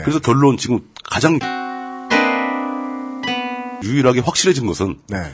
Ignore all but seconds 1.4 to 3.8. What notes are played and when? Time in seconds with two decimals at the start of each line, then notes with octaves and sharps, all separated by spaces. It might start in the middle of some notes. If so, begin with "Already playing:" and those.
1.41 C4 F#4
2.10 A#3 C4 D4 B4 D#5 C6
3.23 B3 B5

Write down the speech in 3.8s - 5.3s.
유일하게 확실해진 것은 네.